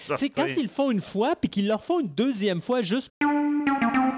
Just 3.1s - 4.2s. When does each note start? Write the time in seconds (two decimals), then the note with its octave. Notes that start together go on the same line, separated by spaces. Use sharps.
3.21 D4
3.67 C#4
3.82 A#3
3.94 C4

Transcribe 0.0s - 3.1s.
C'est quand ils le font une fois puis qu'ils le refont une deuxième fois juste